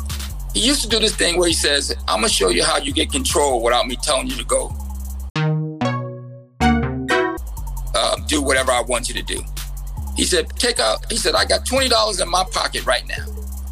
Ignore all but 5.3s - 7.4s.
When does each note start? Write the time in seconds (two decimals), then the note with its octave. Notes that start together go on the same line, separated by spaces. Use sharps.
5.36 D#3
5.81 B2 C#5
6.60 D2 A#3 F#5
6.83 C3
7.09 E4 F#4 B4 G6 A#6